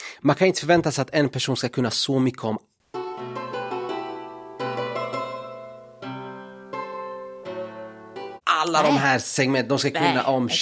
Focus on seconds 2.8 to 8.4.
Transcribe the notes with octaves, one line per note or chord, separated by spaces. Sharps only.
F#4 A4
B2 A3
A4 C5
G4 B4
F#4 A4
E4 G4
B2 A3 G4 B4
B4 D5
C5 E5
C5 E5
C3 G3
A4 C5
A2 F#3 A3
G4 B4